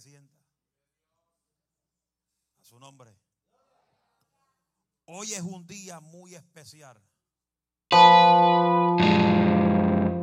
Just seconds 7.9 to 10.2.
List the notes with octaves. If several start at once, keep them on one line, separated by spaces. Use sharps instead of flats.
F3 B4
F#2 G#3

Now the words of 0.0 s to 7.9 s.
sienta. A su nombre. Hoy es un día muy especial